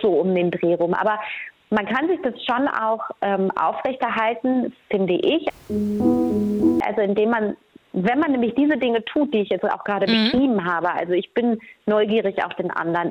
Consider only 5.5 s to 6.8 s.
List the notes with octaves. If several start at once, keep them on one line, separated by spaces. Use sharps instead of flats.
G#3
B3 E4
G#3
B3 E4